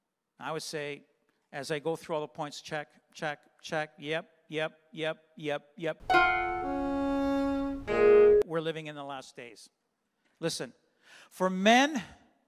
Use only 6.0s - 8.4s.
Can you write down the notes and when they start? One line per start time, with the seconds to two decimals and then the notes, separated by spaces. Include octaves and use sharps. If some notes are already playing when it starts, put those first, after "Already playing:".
6.10 F4 A4 F#5
6.63 C#4
7.88 A#2 G#3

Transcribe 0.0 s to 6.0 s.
I would say As I go through all the points, check, check, check, yep, yep, yep, yep, yep.